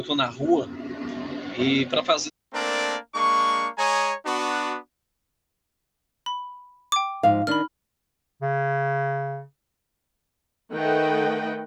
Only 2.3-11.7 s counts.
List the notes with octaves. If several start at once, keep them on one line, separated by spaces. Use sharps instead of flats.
A3 A#3 C4 D4 A#4 D5
G#3 A#3 D4 C#6
G#3 C#5 G#5 A#5 C#6 D#6
B3 D4 F#4
B5
G5 D6
G#2 F3 F5
D#3 D4 B5 F6
C#3
D#3 A3 B4 D#5 F#5 G5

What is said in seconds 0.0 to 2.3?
eu estou na rua e para fazer